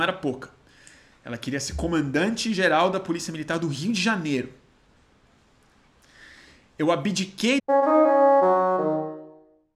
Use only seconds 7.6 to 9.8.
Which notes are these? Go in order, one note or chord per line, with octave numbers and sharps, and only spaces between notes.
C#4
C#4
D#4
C#4
F#3
D#3